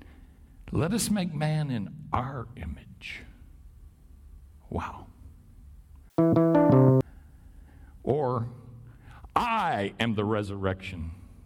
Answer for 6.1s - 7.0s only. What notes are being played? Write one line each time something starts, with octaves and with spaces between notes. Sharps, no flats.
E3
E3
D4
C3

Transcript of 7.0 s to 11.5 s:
Or, I am the resurrection